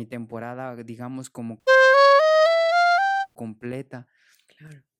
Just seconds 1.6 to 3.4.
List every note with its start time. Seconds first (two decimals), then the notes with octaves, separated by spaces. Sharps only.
1.67 C5
1.94 C#5
2.19 D#5
2.46 E5
2.72 F5
2.98 G5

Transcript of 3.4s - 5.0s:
completa. Claro.